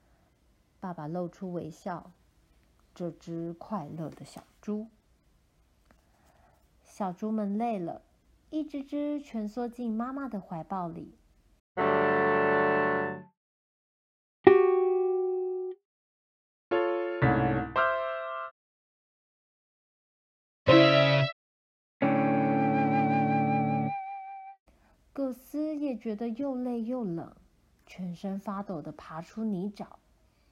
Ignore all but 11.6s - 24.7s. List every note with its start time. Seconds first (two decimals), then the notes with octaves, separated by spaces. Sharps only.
11.78 G2 D3 F#3 G3 A3 A5
14.47 F#4 G4
16.71 F4 A4 C#5
17.22 C2 G#2 A3 C#4 A6 B6
17.76 C5 E5 D6 E6 F6 G6
20.68 C#3 E4 C5 D5 E5
22.02 A2 D3 C#4 G5